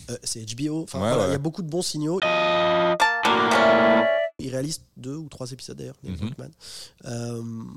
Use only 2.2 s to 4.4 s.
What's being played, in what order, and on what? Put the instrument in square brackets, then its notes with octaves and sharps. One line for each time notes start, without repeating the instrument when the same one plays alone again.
[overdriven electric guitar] F3 D#5
[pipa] A#3 A5
[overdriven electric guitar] A2 A#3 [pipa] D3 [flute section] F#4 A#5 D6
[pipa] C3 G#3 C#4 [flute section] D5 E5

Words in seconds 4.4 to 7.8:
Il réalise deux ou trois épisodes d'ailleurs, Mhm. Euh,